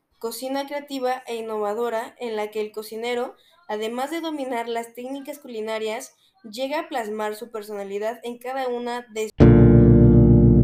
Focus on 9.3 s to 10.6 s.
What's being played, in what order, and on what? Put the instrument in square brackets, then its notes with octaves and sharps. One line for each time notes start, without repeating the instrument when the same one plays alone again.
[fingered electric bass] B1 A#2 D3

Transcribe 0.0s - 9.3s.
cocina creativa e innovadora en la que el cocinero, además de dominar las técnicas culinarias, llega a plasmar su personalidad en cada una de